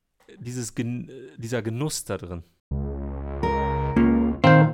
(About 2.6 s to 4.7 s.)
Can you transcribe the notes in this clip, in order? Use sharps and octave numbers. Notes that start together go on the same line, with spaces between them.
C#2
A#4
C#2 A#3 C#4 F4
A#2 D#3 C4 C5 F5